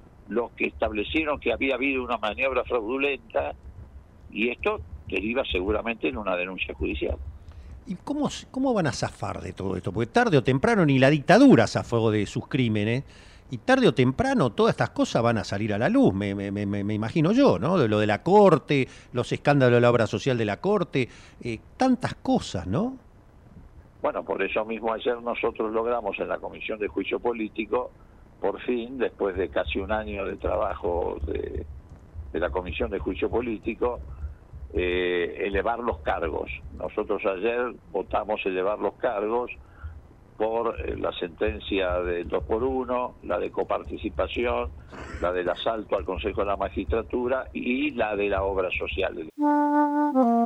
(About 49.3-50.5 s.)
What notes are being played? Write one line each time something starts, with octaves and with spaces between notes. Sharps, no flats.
D4
C4
A#3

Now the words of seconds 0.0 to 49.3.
los que establecieron que había habido una maniobra fraudulenta y esto deriva seguramente en una denuncia judicial. ¿Y cómo, cómo van a zafar de todo esto? Porque tarde o temprano ni la dictadura zafó de sus crímenes y tarde o temprano todas estas cosas van a salir a la luz, me, me, me, imagino yo, ¿no? De lo de la Corte, los escándalos de la obra social de la Corte, eh, tantas cosas, ¿no? Bueno, por eso mismo ayer nosotros logramos en la Comisión de Juicio Político, por fin, después de casi un año de trabajo de, de la Comisión de Juicio Político, eh, elevar los cargos. Nosotros ayer votamos elevar los cargos por eh, la sentencia del 2 por 1, la de coparticipación, la del asalto al Consejo de la Magistratura y la de la obra social, el